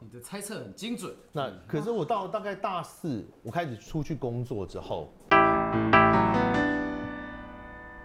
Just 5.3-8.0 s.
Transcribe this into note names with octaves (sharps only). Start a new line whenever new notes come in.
A1 E4 G4
A1
A2
A1 E4 G4
F#3
B3
D4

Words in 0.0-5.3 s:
你的猜测很精准，那可是我到大概大四，我开始出去工作之后，